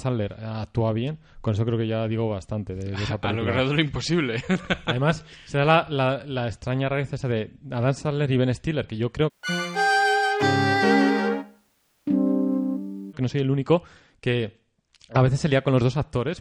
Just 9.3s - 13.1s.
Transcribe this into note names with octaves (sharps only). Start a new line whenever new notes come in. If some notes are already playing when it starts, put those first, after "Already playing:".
F3 D6 F#6 C7
G#4 G5
G#2 C#3 G4
G#3 C#4 A#4
G3 C4 D4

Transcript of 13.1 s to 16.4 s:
que no soy el único que a veces se lía con los dos actores,